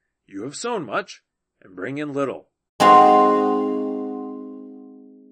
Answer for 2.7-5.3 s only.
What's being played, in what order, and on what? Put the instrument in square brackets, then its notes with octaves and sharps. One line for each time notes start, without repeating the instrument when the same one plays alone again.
[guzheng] G#3 C4 D#4 F#4 F5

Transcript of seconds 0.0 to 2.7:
You have sown much, and bring in little.